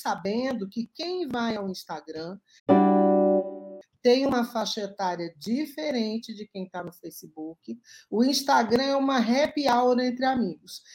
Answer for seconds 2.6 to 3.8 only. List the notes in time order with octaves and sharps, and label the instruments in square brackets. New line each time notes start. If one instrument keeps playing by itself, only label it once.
[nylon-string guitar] G3 D4 E4 F#4 G4 D5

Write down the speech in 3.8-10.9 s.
tem uma faixa etária diferente de quem está no Facebook. O Instagram é uma happy hour entre amigos.